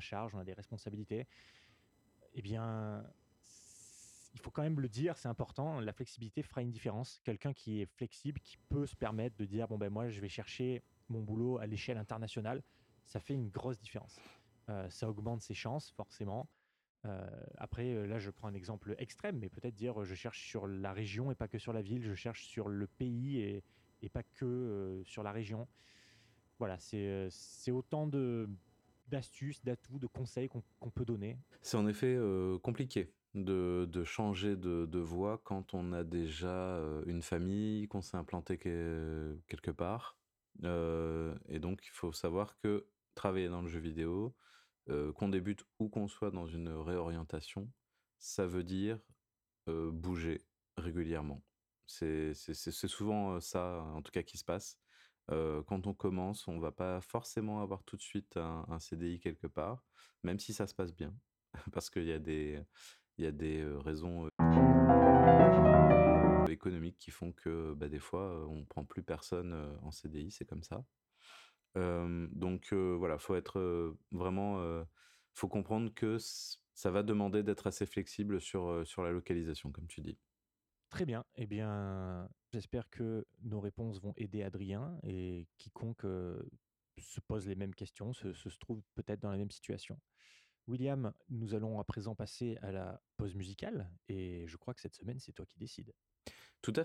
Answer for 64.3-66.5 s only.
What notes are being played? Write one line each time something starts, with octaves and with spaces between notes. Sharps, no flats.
E2
C3
C3
E3 F5
C3 G5
F#5
E3 F5
F#3 E5
D#2
D#5
D#2
D#2 D5
D#3
D5
F#3